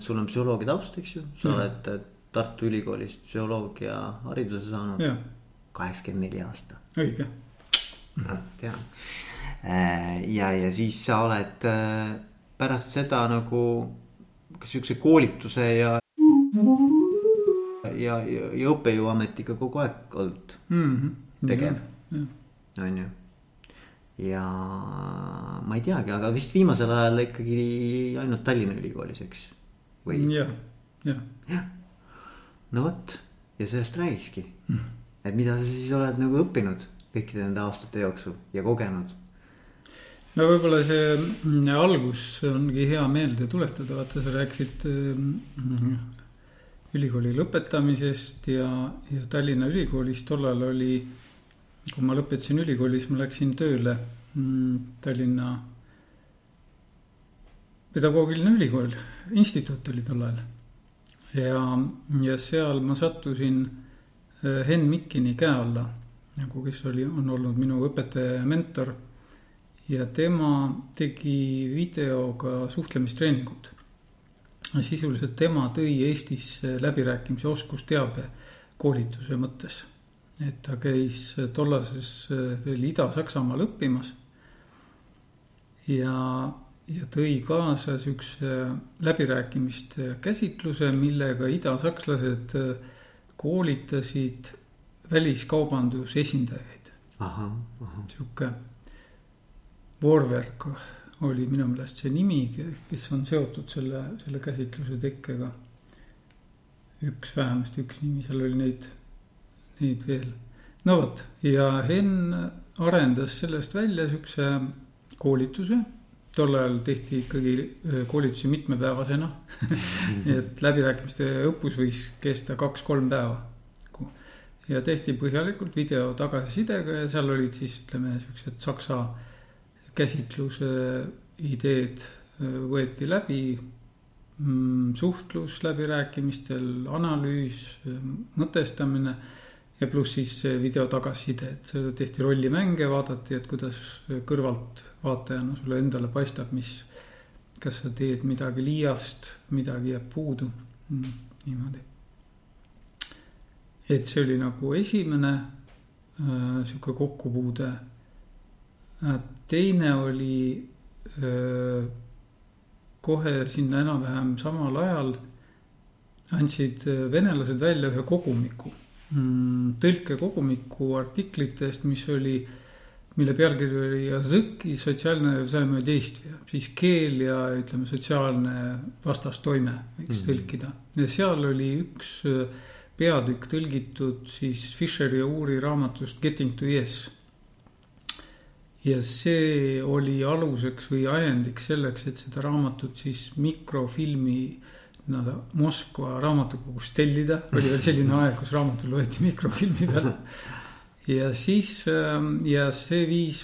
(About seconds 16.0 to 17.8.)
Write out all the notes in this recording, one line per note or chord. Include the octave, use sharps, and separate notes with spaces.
D#4
C#4
G#3
C4
C#4
D#4
F#4
G#4
A4
G#4
F#4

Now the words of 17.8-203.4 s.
ja, ja, ja õppejõuametiga kogu aeg olnud mm -hmm. tegev, on ju ja ma ei teagi, aga vist viimasel ajal ikkagi ainult Tallinna Ülikoolis, eks? jah, jah. jah, no vot ja sellest räägikski mm.. et mida sa siis oled nagu õppinud kõikide nende aastate jooksul ja kogenud? no võib-olla see mm, algus ongi hea meelde tuletada, vaata sa rääkisid mm, ülikooli lõpetamisest ja, ja Tallinna Ülikoolis tollal oli kui ma lõpetasin ülikooli, siis ma läksin tööle mm, Tallinna pedagoogiline ülikool, instituut oli tol ajal. ja, ja seal ma sattusin äh, Henn Mikkini käe alla, nagu kes oli, on olnud minu õpetaja ja mentor. ja tema tegi videoga suhtlemistreeningut. sisuliselt tema tõi Eestisse läbirääkimise oskusteabe koolituse mõttes et ta käis tollases eh, veel Ida-Saksamaal õppimas. ja, ja tõi kaasa siukse läbirääkimiste käsitluse, millega idasakslased eh, koolitasid väliskaubandusesindajaid. sihuke Warwerk oli minu meelest see nimi, kes on seotud selle, selle käsitluse tekkega. üks, vähemasti üks nimi, seal oli neid neid veel. no vot ja Henn arendas sellest välja siukse koolituse. tol ajal tehti ikkagi äh, koolitusi mitmepäevasena et läbirääkimiste õppus võis kesta kaks-kolm päeva. ja tehti põhjalikult video tagasisidega ja seal olid siis ütleme siuksed saksa käsitluse ideed äh, võeti läbi mm, suhtlus läbirääkimistel, analüüs, äh, mõtestamine ja pluss siis video tagasiside, et tehti rollimänge, vaadati, et kuidas kõrvaltvaatajana sulle endale paistab, mis. kas sa teed midagi liiast, midagi jääb puudu, mm, niimoodi. et see oli nagu esimene äh, sihuke kokkupuude äh,. teine oli äh, kohe sinna enam-vähem samal ajal andsid äh, venelased välja ühe kogumiku tõlkekogumiku artiklitest, mis oli, mille pealkiri oli Yazõki sotsiaalne взаимодействие, siis keel ja ütleme, sotsiaalne vastastoime võiks mm -hmm. tõlkida. ja seal oli üks äh, peatükk tõlgitud siis Fischeri ja Uuri raamatust Getting to Yes. ja see oli aluseks või ajendiks selleks, et seda raamatut siis mikrofilmi äh, nii-öelda Moskva raamatukogust tellida, oli veel selline aeg, kus raamatud loeti mikrofilmi peal. ja siis ähm, ja see viis